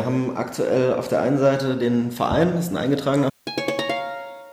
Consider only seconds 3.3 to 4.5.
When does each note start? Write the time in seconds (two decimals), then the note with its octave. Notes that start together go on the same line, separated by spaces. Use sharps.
3.47 G#5
3.58 C#5
3.68 C#5
3.79 A#5
3.89 F5